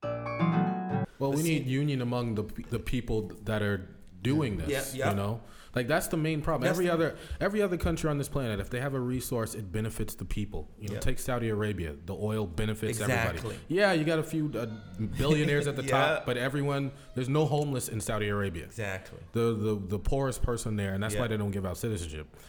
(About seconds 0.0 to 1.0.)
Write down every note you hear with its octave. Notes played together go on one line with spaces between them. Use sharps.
A#1 D5 E6
G#5 C#6 D6
E3 F#3 D#5 F5 C6
F#3 G3 A3 B3 F4 F#4
G#5
A2 C#3 G3